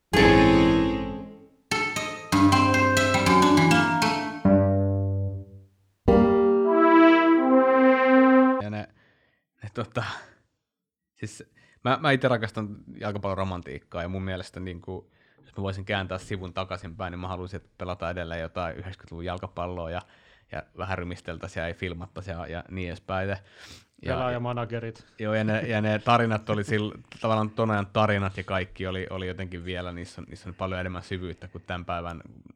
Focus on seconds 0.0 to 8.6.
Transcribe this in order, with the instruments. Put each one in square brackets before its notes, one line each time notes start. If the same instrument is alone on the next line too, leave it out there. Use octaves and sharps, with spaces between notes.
[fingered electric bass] A1 G2 [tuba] E3 [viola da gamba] G#3 C4 C#4 [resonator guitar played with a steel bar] G#4 A4
[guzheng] A4
D#5
G2
C4
C5
E5
G3
F#2
D4
E3
A#3
A3
[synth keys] G2
[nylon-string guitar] G3 A#3 G4
[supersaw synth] E4
C4